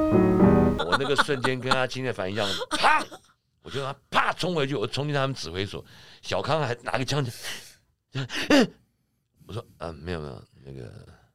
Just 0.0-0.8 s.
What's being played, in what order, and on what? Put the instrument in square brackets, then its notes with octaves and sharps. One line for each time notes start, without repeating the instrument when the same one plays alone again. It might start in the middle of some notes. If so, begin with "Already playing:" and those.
Already playing: [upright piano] D#4 D#5
A2 F#3
E2 B2 G3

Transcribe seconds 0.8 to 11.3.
我那个瞬间跟阿青的反应一样，啪！我就让他啪冲回去，我冲进他们指挥所，小康还拿个枪就，我说啊没有没有，那个